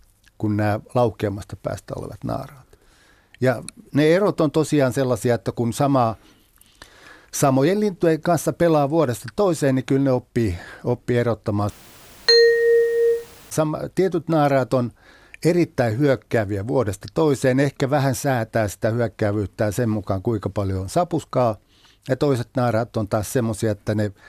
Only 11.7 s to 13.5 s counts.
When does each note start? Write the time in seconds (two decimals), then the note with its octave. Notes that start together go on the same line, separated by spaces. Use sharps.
12.28 A#4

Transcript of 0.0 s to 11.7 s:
kuin nämä laukeammasta päästä olevat naaraat. Ja ne erot on tosiaan sellaisia, että kun sama, samojen lintujen kanssa pelaa vuodesta toiseen, niin kyllä ne oppii, oppii erottamaan.